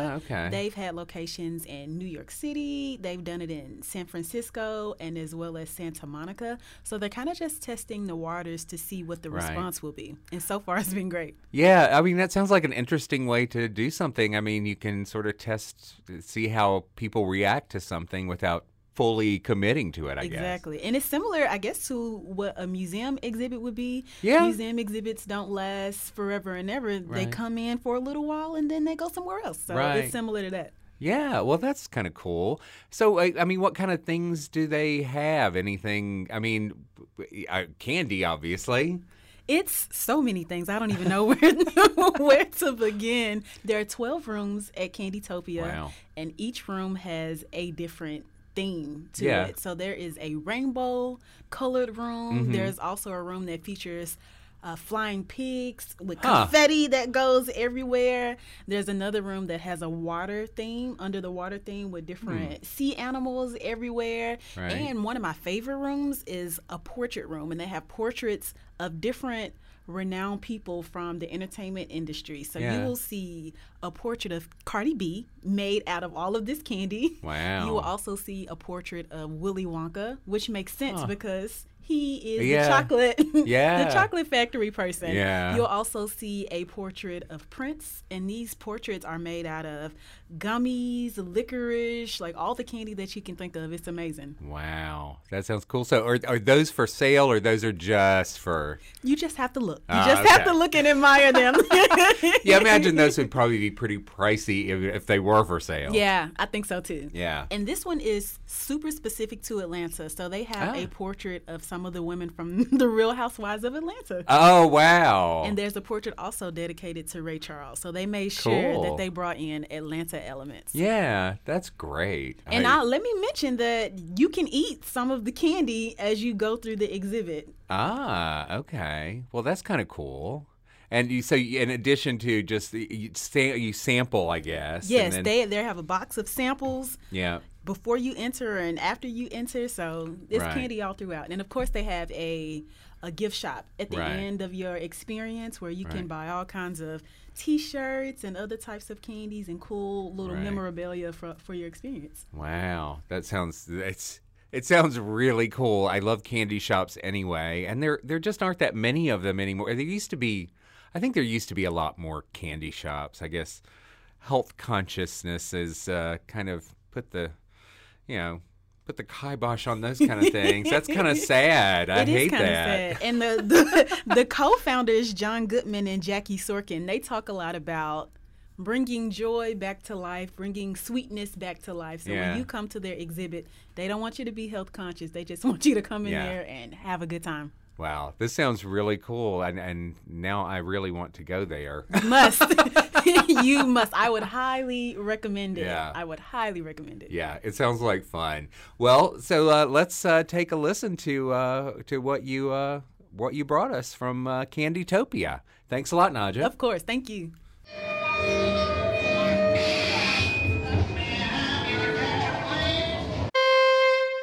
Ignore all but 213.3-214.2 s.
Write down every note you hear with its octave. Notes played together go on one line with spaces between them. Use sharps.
C5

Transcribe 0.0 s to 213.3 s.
Oh, okay. They've had locations in New York City. They've done it in San Francisco and as well as Santa Monica. So they're kind of just testing the waters to see what the Right. response will be. And so far, it's been great. Yeah, I mean that sounds like an interesting way to do something. I mean, you can sort of test, see how people react to something without fully committing to it. I guess. Exactly. And it's similar, I guess, to what a museum exhibit would be. Yeah. Museum exhibits don't last forever and ever. They come in for a little while and then they go somewhere else. So Right. it's similar to that. Yeah, well, that's kind of cool. So, I, I mean, what kind of things do they have? Anything? I mean, uh, candy, obviously. It's so many things. I don't even know where where to begin. There are 12 rooms at Candytopia Wow. and each room has a different theme to Yeah. it. So there is a rainbow colored room. Mm-hmm. There's also a room that features uh, flying pigs with Huh. confetti that goes everywhere. There's another room that has a water theme, under the water theme with different sea animals everywhere. Hmm. Right. And one of my favorite rooms is a portrait room, and they have portraits of different renowned people from the entertainment industry. So Yeah. you will see a portrait of Cardi B made out of all of this candy. Wow. You will also see a portrait of Willy Wonka, which makes sense because he is Yeah. the chocolate Yeah. the chocolate factory person. Yeah. You'll also see a portrait of Prince, and these portraits are made out of gummies, licorice, like all the candy that you can think of. It's amazing. Wow, that sounds cool. So, are, are those for sale or those are just for? You just have to look. You Ah, just have to look and admire them. Yeah, imagine those would probably be pretty pricey if, if they were for sale. Yeah, I think so too. Yeah. And this one is super specific to Atlanta. So they have Ah. a portrait of some of the women from the Real Housewives of Atlanta. Oh wow. And there's a portrait also dedicated to Ray Charles. So they made sure Cool. that they brought in Atlanta elements. yeah, that's great. And I- I, let me mention that you can eat some of the candy as you go through the exhibit. ah okay. Well, that's kind of cool. And you so you- in addition to just the- you, you sample, I guess. and Yes, then- they they have a box of samples Yeah. before you enter and after you enter. So it's Right. candy all throughout. And of course, they have a a gift shop at the Right. end of your experience where you Right. can buy all kinds of T-shirts and other types of candies and cool little memorabilia for for your experience. Wow, that sounds it's it sounds really cool. I love candy shops anyway, and there there just aren't that many of them anymore. There used to be, I think there used to be a lot more candy shops. I guess health consciousness has uh, kind of put the, you know, put the kibosh on those kind of things. That's kind of sad. I It hate that. sad. And the, the the co-founders John Goodman and Jackie Sorkin, they talk a lot about bringing joy back to life, bringing sweetness back to life. So Yeah. when you come to their exhibit, they don't want you to be health conscious. They just want you to come in Yeah. there and have a good time. Wow, this sounds really cool, and and now I really want to go there. Must you must. I would highly recommend it. Yeah. I would highly recommend it. Yeah, it sounds like fun. Well, so uh, let's uh, take a listen to uh, to what you uh, what you brought us from uh, Candytopia. Thanks a lot, Najja. Of course. Thank you.